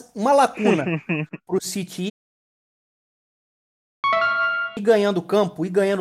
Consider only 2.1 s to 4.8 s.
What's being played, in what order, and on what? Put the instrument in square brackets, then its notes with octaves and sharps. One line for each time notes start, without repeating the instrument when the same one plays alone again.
[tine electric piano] C#6
E5
F6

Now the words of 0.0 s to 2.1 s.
uma lacuna pro City